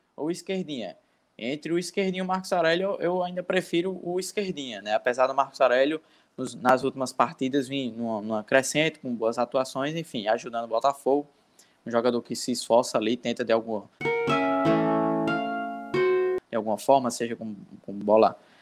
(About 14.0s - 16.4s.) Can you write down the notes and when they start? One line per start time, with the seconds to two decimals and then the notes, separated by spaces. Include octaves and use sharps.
14.01 A#4 F#5
14.27 C#4 E5 G#5
14.65 E3 A3 C#4
15.27 F5
15.94 F#4 C5